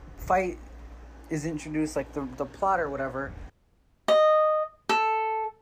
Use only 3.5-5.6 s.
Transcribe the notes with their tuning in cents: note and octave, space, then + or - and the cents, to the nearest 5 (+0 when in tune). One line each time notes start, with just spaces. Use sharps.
D#5 -10
A4 +0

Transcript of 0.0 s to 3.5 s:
fight is introduced, like the the plot or whatever,